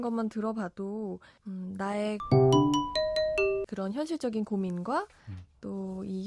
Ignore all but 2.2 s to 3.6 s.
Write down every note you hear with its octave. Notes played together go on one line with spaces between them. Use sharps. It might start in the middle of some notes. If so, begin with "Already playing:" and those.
Already playing: D6
C3 F#5
D3 B5
B5
D#5
D#5
G4